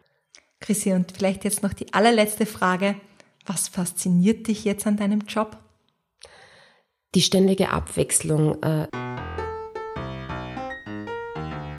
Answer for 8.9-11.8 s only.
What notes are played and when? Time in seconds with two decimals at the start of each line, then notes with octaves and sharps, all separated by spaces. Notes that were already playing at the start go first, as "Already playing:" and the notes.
8.93 B2
9.17 E1
9.38 A4
9.75 A4
9.96 C2
10.29 B1
10.57 C4
10.70 A#6
10.86 G#2
11.07 A#4
11.35 D#2
11.51 D2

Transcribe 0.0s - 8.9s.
Chrissy, und vielleicht jetzt noch die allerletzte Frage. Was fasziniert dich jetzt an deinem Job? Die ständige Abwechslung. Äh,